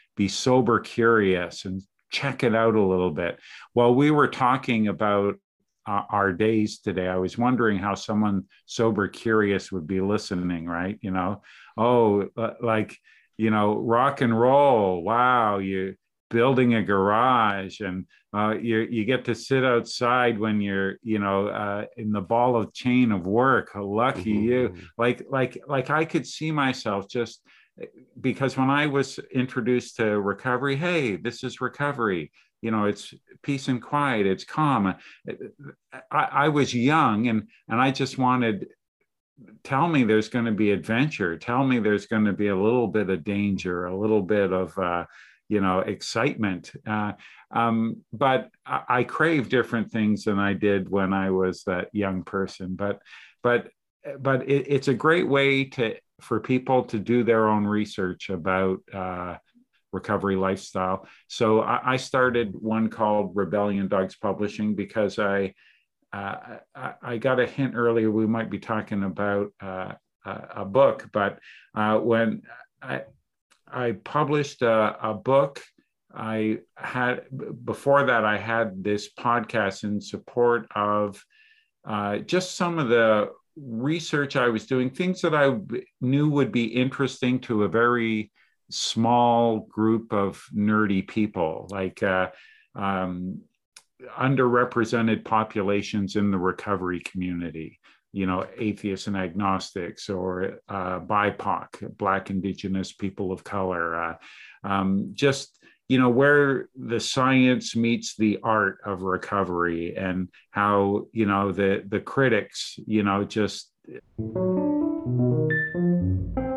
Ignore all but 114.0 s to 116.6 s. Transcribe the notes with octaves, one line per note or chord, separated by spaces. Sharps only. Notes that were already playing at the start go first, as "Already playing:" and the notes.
A2
F#3
D4
E4
B2
B2
D#3
A6
F3
F#2
A1
C4